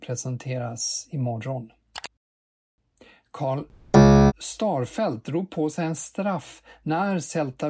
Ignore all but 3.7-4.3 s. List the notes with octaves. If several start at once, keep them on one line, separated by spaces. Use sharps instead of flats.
C#2